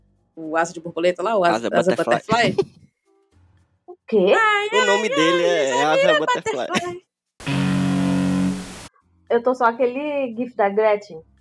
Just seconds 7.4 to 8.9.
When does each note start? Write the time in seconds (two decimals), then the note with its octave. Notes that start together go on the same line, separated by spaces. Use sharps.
7.48 F#2 C#3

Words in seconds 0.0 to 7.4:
o asa de borboleta lá, o asa, Asa asa Butterfly. butterfly, O quê? O nome dele é Asa Butterfly.